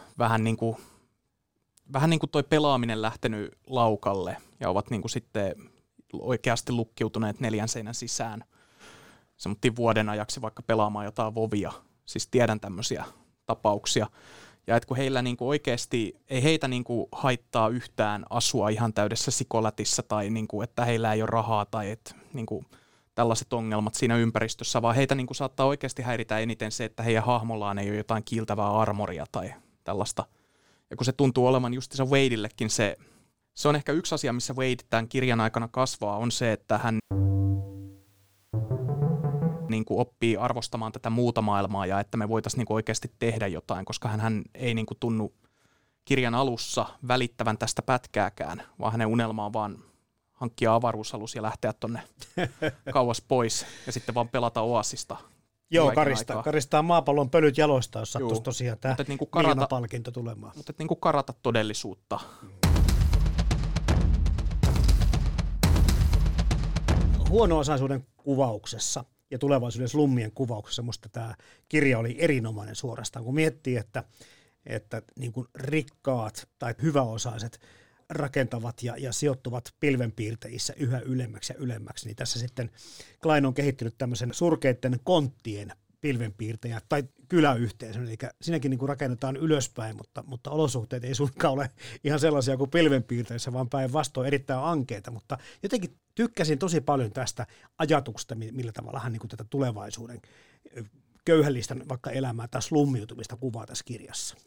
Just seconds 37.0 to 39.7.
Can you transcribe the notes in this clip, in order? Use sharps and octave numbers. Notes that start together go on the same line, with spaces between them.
G2
A2
C3
D3
D3
E3
D3
E3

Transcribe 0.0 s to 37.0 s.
vähän niin kuin, vähän niin kuin toi pelaaminen lähtenyt laukalle ja ovat niin kuin sitten oikeasti lukkiutuneet neljän seinän sisään semmoittiin vuoden ajaksi vaikka pelaamaan jotain vovia. Siis tiedän tämmöisiä tapauksia. Ja että kun heillä niinku oikeasti, ei heitä niinku haittaa yhtään asua ihan täydessä sikolätissä tai niinku, että heillä ei ole rahaa tai että niinku, tällaiset ongelmat siinä ympäristössä, vaan heitä niinku saattaa oikeasti häiritä eniten se, että heidän hahmollaan ei ole jotain kiiltävää armoria tai tällaista. Ja kun se tuntuu olevan se Wadeillekin se, se on ehkä yksi asia, missä Wade tämän kirjan aikana kasvaa, on se, että hän